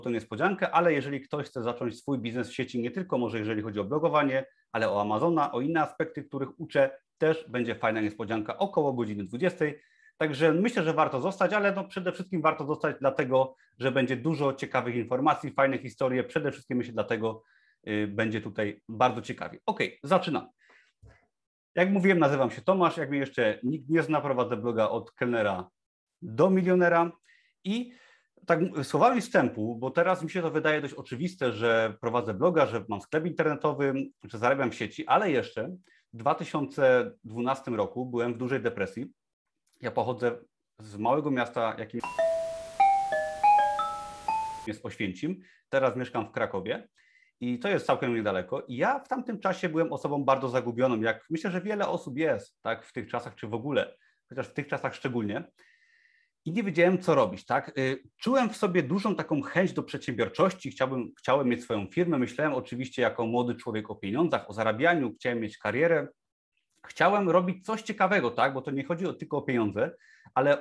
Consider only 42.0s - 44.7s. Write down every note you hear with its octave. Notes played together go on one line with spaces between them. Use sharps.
B5
E5
G5
D#5
G#5
D5
E6
A5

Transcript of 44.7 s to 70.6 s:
jest Oświęcim. Teraz mieszkam w Krakowie i to jest całkiem niedaleko. I ja w tamtym czasie byłem osobą bardzo zagubioną, jak myślę, że wiele osób jest, tak, w tych czasach, czy w ogóle, chociaż w tych czasach szczególnie i nie wiedziałem, co robić. Tak? Y, czułem w sobie dużą taką chęć do przedsiębiorczości, chciałbym, chciałem mieć swoją firmę. Myślałem oczywiście jako młody człowiek o pieniądzach, o zarabianiu, chciałem mieć karierę. Chciałem robić coś ciekawego, tak? bo to nie chodzi tylko o pieniądze, ale